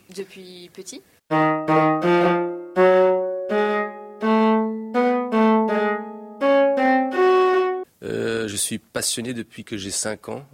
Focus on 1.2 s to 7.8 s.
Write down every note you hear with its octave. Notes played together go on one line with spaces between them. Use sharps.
D#3
D#3
F3
F#3
G#3
A3
B3
A3
G#3
C#4
C4
F#4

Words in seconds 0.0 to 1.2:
Depuis petit